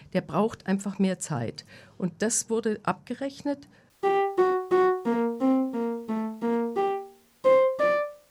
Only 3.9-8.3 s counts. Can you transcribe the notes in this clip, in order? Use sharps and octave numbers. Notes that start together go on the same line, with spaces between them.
G4
F#4
F#4
A#3
C4
A#3
A3
A#3
G4
C5
D5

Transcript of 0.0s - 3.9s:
der braucht einfach mehr Zeit. Und das wurde abgerechnet